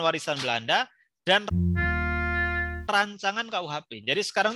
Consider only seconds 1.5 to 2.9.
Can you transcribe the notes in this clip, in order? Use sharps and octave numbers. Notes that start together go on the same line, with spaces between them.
F2
D#1 F4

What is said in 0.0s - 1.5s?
warisan Belanda dan